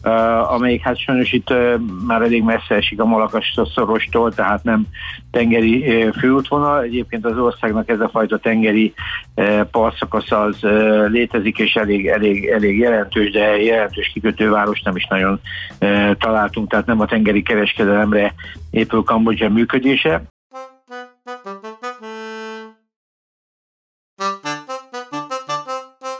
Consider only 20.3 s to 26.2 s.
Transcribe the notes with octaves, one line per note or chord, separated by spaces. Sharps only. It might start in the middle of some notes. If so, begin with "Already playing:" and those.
C4
B3
B3
G3
A3
B3
A3
G3
D3 D4
C4
B3
D3 D4
C4
D3 D4
C4
C4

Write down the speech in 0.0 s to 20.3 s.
amelyik hát sajnos itt már elég messze esik a Malakas szorostól, tehát nem tengeri főútvonal. Egyébként az országnak ez a fajta tengeri partszakasz az létezik, és elég, elég, elég jelentős, de jelentős kikötőváros nem is nagyon találtunk, tehát nem a tengeri kereskedelemre épül Kambodzsa működése.